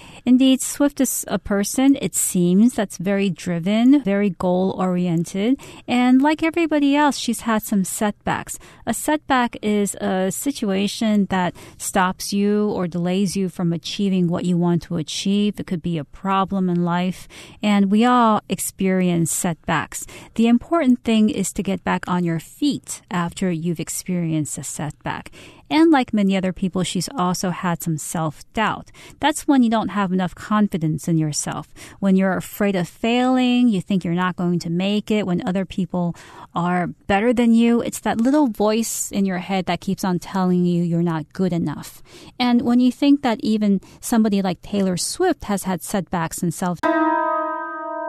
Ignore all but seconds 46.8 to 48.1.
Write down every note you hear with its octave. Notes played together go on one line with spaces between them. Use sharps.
D#4 E4